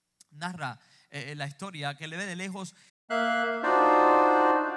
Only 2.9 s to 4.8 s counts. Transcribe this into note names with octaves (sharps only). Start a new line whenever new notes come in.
A#3 E5 F5 F#6
D4 D#4 F4 F#4 C5 D5